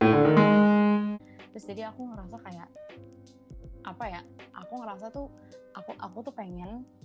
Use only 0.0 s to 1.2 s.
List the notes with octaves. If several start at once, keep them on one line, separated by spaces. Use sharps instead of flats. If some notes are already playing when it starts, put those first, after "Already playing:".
A2
D3
D#3
G#3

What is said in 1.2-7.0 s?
Terus jadi aku ngerasa kayak apa ya aku ngerasa tuh aku aku tuh pengen